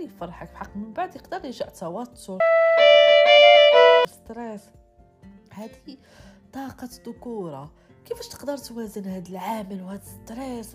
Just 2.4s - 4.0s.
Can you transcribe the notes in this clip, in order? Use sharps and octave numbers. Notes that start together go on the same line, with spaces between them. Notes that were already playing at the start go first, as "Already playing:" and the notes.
Already playing: E5
D5
D5 F5
F5
E5
B4 E5